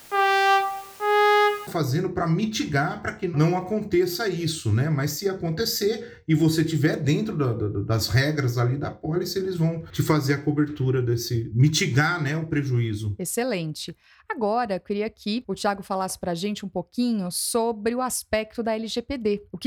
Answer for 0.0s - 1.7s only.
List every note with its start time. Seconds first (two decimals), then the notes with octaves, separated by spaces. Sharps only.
0.13 G4
1.02 G#4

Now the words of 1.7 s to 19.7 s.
fazendo para mitigar para que não aconteça isso, né? Mas se acontecer e você tiver dentro da, da, das regras ali da policy, eles vão te fazer a cobertura desse mitigar, né, o prejuízo. Excelente. Agora, eu queria que o Tiago falasse para a gente um pouquinho sobre o aspecto da LGPD, o que